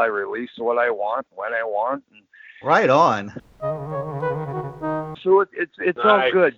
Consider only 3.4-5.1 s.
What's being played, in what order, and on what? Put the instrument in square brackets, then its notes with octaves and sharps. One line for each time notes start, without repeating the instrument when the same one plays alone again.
[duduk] C#3 [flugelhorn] D#5
[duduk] D#3
C#3
D#3
[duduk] C#3 [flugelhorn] C#5
[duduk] D#3
C#3
[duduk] D#3 [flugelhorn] B4
[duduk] C#3
D#3
C#3
[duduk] D#3 [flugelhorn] F#4
[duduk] C#3
[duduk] D#3 [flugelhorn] D#4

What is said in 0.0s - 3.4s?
I release what I want when I want, and right on.